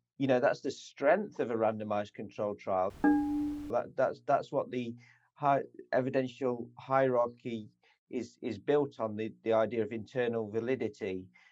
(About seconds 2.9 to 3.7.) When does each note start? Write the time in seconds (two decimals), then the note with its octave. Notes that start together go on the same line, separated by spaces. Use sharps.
3.04 D4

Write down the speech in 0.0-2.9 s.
you know that's the strength of a randomized control trial.